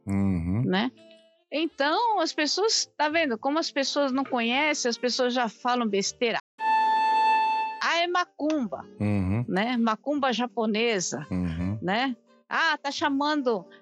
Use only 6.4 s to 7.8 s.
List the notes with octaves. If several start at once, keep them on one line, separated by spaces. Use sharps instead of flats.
A5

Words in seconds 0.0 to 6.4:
Uhum. Né? Então, as pessoas, tá vendo? Como as pessoas não conhecem, as pessoas já falam besteira.